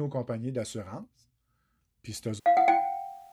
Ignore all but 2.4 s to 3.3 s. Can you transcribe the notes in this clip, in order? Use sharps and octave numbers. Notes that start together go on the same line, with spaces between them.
F5
F#5
G5